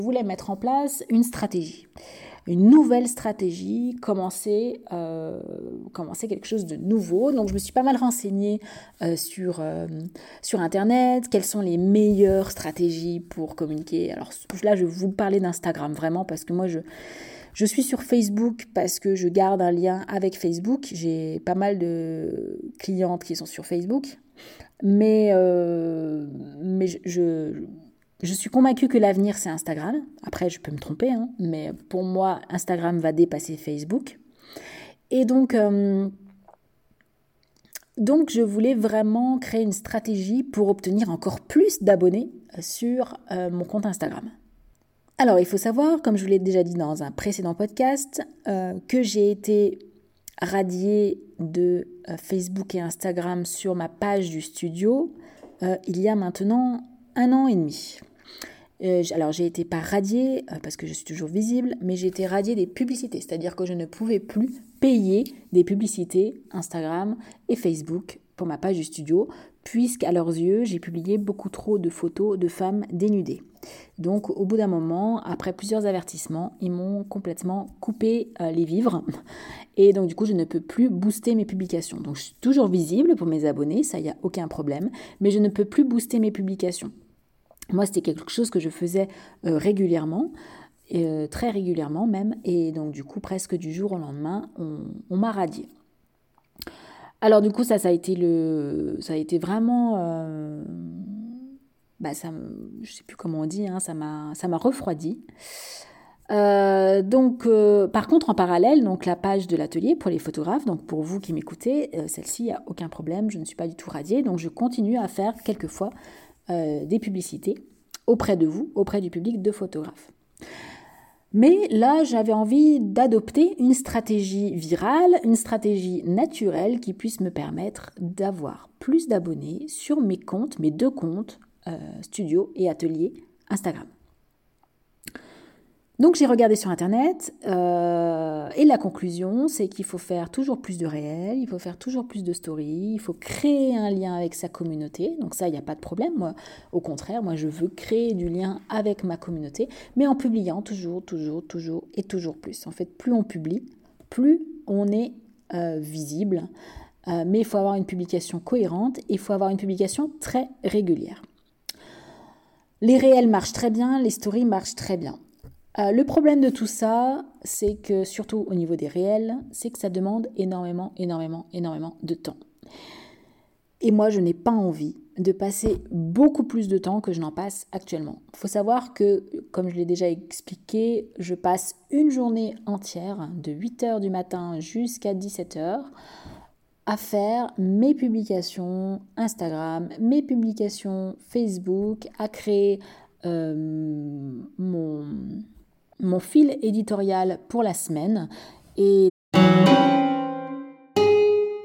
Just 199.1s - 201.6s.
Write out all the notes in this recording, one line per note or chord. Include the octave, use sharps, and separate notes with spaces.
E3 F#3
C4 C#4 B4
G#4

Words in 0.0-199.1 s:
voulais mettre en place une stratégie une nouvelle stratégie, commencer, euh, commencer quelque chose de nouveau. Donc je me suis pas mal renseignée euh, sur, euh, sur Internet, quelles sont les meilleures stratégies pour communiquer? Alors là, je vais vous parler d'Instagram vraiment parce que moi, je... Suis sur Facebook parce que je garde un lien avec Facebook. J'ai pas mal de clientes qui sont sur Facebook. Mais, je suis convaincue que l'avenir, c'est Instagram. Après, je peux me tromper, hein, mais pour moi, Instagram va dépasser Facebook. Et donc, euh, donc, je voulais vraiment créer une stratégie pour obtenir encore plus d'abonnés sur euh, mon compte Instagram. Alors, il faut savoir, comme je vous l'ai déjà dit dans un précédent podcast, euh, que j'ai été radiée de Facebook et Instagram sur ma page du studio il y a maintenant un an et demi. Euh, alors j'ai été pas radiée euh, parce que je suis toujours visible, mais j'ai été radiée des publicités, c'est-à-dire que je ne pouvais plus payer des publicités Instagram et Facebook pour ma page du studio, puisqu'à leurs yeux, j'ai publié beaucoup trop de photos de femmes dénudées. Donc au bout d'un moment, après plusieurs avertissements, ils m'ont complètement coupé euh, les vivres. Et donc du coup, je ne peux plus booster mes publications. Donc je suis toujours visible pour mes abonnés, ça, il n'y a aucun problème, mais je ne peux plus booster mes publications. Moi, c'était quelque chose que je faisais euh, régulièrement, euh, très régulièrement même, et donc du coup, presque du jour au lendemain, on, m'a radié. Alors du coup, ça, ça a été le, ça a été vraiment, euh, bah ça, je sais plus comment on dit, hein, ça m'a, ça m'a refroidi. Euh, donc, par contre, en parallèle, donc la page de l'atelier pour les photographes, donc pour vous qui m'écoutez, celle-ci, il n'y a aucun problème, je ne suis pas du tout radiée, donc je continue à faire quelquefois des publicités auprès de vous, auprès du public de photographes. Mais là, j'avais envie d'adopter une stratégie virale, une stratégie naturelle qui puisse me permettre d'avoir plus d'abonnés sur mes comptes, mes deux comptes, studio et atelier Instagram. Donc j'ai regardé sur Internet euh, et la conclusion, c'est qu'il faut faire toujours plus de réel, il faut faire toujours plus de stories, il faut créer un lien avec sa communauté. Donc ça, il n'y a pas de problème. Moi, au contraire, moi, je veux créer du lien avec ma communauté, mais en publiant toujours, toujours, toujours et toujours plus. En fait, plus on publie, plus on est euh, visible. Euh, mais il faut avoir une publication cohérente et il faut avoir une publication très régulière. Les réels marchent très bien, les stories marchent très bien. Euh, le problème de tout ça, c'est que surtout au niveau des réels, c'est que ça demande énormément, énormément, énormément de temps. Et moi, je n'ai pas envie de passer beaucoup plus de temps que je n'en passe actuellement. Il faut savoir que, comme je l'ai déjà expliqué, je passe une journée entière, de 8h du matin jusqu'à 17h, à faire mes publications Instagram, mes publications Facebook, à créer euh, mon mon fil éditorial pour la semaine. Et